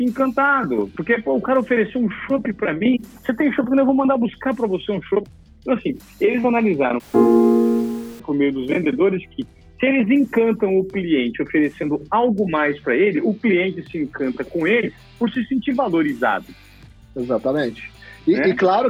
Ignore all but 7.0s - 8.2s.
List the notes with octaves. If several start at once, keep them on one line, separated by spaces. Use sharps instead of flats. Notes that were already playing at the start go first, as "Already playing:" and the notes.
A#3 F4 G#4